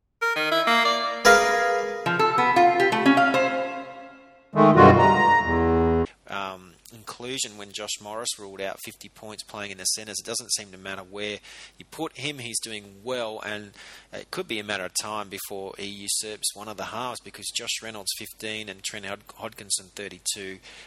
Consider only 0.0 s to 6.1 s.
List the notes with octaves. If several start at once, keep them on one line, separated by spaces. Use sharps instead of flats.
A#4
D#3
E4
A#3
D5
G#4 A#4 B4 F5
F3
A4
B3
F4
G4
A3
C#4
F5
C5
D#3 G#3 A3
F#2 B2 D3 G3 F4 F#4
A#5
E2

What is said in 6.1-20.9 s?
um, inclusion when Josh Morris ruled out 50 points playing in the centres. It doesn't seem to matter where you put him, he's doing well, and it could be a matter of time before he usurps one of the halves because Josh Reynolds 15 and Trent Hodkinson 32.